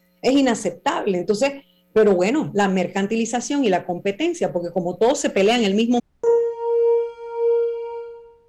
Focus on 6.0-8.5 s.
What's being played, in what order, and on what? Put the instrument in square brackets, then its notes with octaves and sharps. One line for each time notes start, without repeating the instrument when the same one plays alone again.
[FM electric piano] A#4 A#5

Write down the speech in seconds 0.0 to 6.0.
Es inaceptable. Entonces, pero bueno, la mercantilización y la competencia, porque como todos se pelean en el mismo